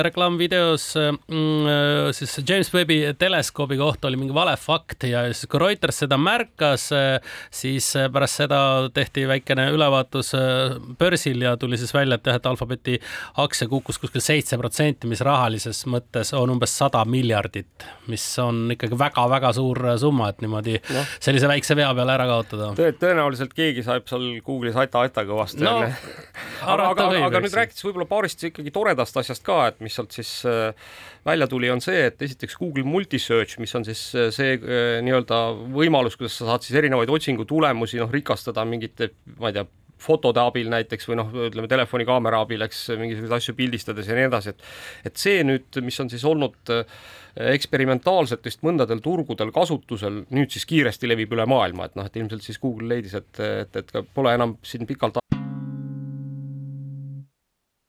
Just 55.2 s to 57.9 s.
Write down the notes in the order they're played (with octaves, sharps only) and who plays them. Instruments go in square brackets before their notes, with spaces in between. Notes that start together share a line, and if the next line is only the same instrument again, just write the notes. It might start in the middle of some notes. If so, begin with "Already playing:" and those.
[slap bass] C#3 G#3 C4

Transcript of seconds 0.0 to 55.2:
reklaamvideos mm, siis James Webbi teleskoobi kohta oli mingi vale fakt ja siis kui Reuters seda märkas, siis pärast seda tehti väikene ülevaatus börsil ja tuli siis välja, et jah, et Alphabeti aktsia kukkus kuskil seitse protsenti, mis rahalises mõttes on umbes sada miljardit, mis on ikkagi väga-väga suur summa, et niimoodi no. sellise väikse vea peale ära kaotada Tõ. tõenäoliselt keegi saab seal Google'is ata-ata kõvasti no, aga, aga, aga, aga nüüd rääkides võib-olla paarist ikkagi toredast asjast ka, et mis sealt siis äh, välja tuli, on see, et esiteks Google Multisearch, mis on siis äh, see äh, nii-öelda võimalus, kuidas sa saad siis erinevaid otsingutulemusi noh, rikastada mingite, ma ei tea, fotode abil näiteks või noh, ütleme telefonikaamera abil, eks mingisuguseid asju pildistades ja nii edasi, et et see nüüd, mis on siis olnud äh, eksperimentaalselt vist mõndadel turgudel kasutusel, nüüd siis kiiresti levib üle maailma, et noh, et ilmselt siis Google leidis, et, et, et pole enam siin pikalt